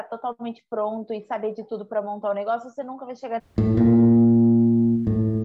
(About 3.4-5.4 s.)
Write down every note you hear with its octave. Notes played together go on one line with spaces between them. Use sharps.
A2
A#2
A2